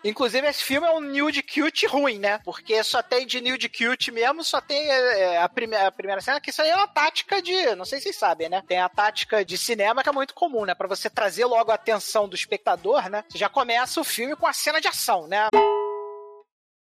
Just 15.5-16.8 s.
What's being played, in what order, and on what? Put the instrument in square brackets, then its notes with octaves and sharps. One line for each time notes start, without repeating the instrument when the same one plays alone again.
[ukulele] G#4 E5 A5 B5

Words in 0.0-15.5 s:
Inclusive, esse filme é um nude cute ruim, né? Porque só tem de nude cute mesmo, só tem é, a, prime a primeira cena, que isso aí é uma tática de. Não sei se vocês sabem, né? Tem a tática de cinema que é muito comum, né? Pra você trazer logo a atenção do espectador, né? Você já começa o filme com a cena de ação, né?